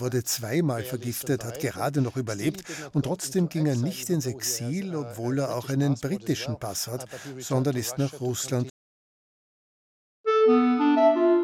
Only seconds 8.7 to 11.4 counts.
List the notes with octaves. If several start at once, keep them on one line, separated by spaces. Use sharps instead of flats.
A4
B3
D4
E5
F4